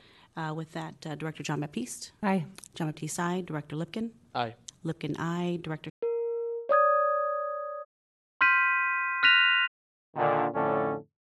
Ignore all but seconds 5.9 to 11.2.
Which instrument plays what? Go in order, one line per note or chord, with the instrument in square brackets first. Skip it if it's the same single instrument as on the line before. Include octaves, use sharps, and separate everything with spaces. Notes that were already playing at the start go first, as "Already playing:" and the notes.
[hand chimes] A#4
C#5 D5 D#6 G#6
[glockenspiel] C6 F6 G6 B6 D#7
F6 F#6 A#6 B6 D#7 F7
[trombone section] A#2 D3 D#3
F2 A2 D3 C#4 D4 A4